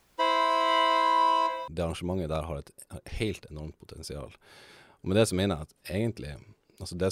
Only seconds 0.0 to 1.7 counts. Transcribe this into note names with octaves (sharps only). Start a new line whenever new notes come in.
E4 C5 B5